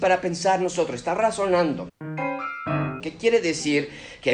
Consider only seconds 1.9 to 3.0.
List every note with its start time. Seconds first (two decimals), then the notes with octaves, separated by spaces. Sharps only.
2.01 D#3
2.17 C#4 C5 G5 B5 C7 D#7
2.39 D6 E6 F6 D7
2.66 G1 F2 D3 D#4 E5 D#7
2.83 C3